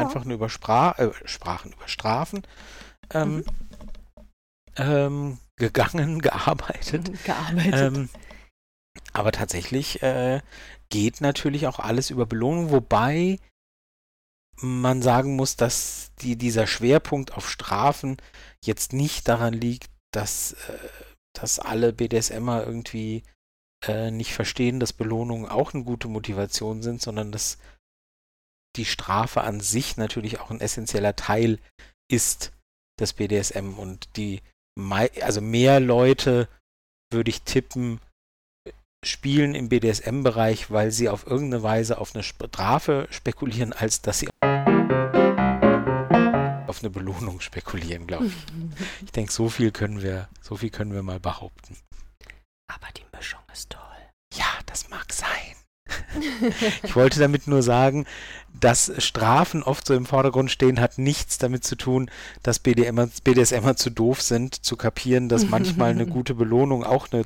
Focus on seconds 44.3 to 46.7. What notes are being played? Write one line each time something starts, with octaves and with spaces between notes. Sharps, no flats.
C#3
E3 G3 A#3
C3
G3 C4 F4
C2
A#2 G#3 C#4
C3
F3 A#3
C#3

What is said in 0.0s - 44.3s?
einfach nur über Spra äh, Sprachen, über Strafen ähm, mhm. ähm, gegangen, gearbeitet. Gearbeitet. Ähm, aber tatsächlich äh, geht natürlich auch alles über Belohnung, wobei man sagen muss, dass die, dieser Schwerpunkt auf Strafen jetzt nicht daran liegt, dass, äh, dass alle BDSMer irgendwie äh, nicht verstehen, dass Belohnungen auch eine gute Motivation sind, sondern dass die Strafe an sich natürlich auch ein essentieller Teil ist des BDSM und die also mehr Leute würde ich tippen, spielen im BDSM-Bereich, weil sie auf irgendeine Weise auf eine Strafe spekulieren, als dass sie